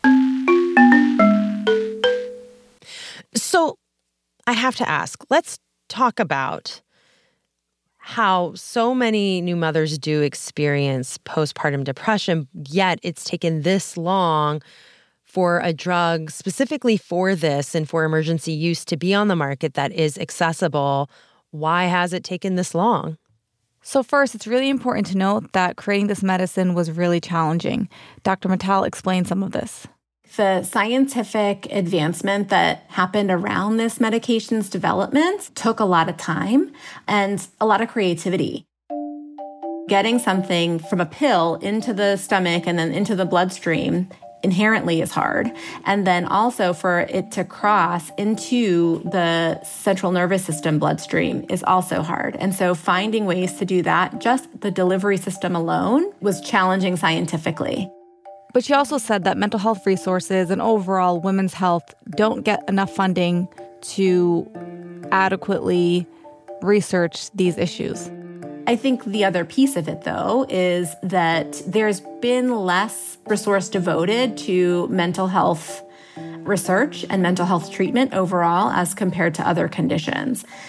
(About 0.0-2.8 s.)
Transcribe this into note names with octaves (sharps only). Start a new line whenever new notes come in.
C4
F4
B3
D4
G#3
A4
B4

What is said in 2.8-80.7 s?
So I have to ask, let's talk about how so many new mothers do experience postpartum depression, yet it's taken this long for a drug specifically for this and for emergency use to be on the market that is accessible, why has it taken this long? So, first, it's really important to note that creating this medicine was really challenging. Dr. Mittal explained some of this. The scientific advancement that happened around this medication's development took a lot of time and a lot of creativity. Getting something from a pill into the stomach and then into the bloodstream inherently is hard. And then also for it to cross into the central nervous system bloodstream is also hard. And so finding ways to do that, just the delivery system alone, was challenging scientifically. But she also said that mental health resources and overall women's health don't get enough funding to adequately research these issues. I think the other piece of it, though, is that there's been less resource devoted to mental health research and mental health treatment overall as compared to other conditions.